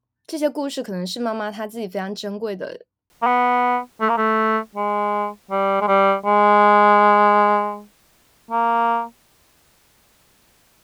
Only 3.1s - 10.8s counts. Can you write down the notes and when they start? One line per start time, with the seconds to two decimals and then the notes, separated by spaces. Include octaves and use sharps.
3.22 A#3
3.26 B3
4.01 A3
4.09 A#3
4.17 A3
4.75 G#3
5.51 G3
5.81 G#3
5.87 G3
6.25 G#3
8.51 A#3